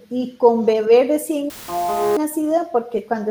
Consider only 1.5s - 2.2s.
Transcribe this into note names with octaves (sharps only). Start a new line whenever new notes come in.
F3
G#3